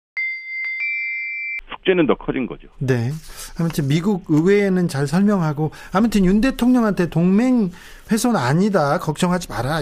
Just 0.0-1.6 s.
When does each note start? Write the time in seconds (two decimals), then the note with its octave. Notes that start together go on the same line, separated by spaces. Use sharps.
0.17 C7
0.65 C7
0.80 D7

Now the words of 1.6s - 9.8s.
숙제는 더 커진 거죠. 네. 아무튼 미국 의회에는 잘 설명하고 아무튼 윤 대통령한테 동맹 훼손 아니다. 걱정하지 마라.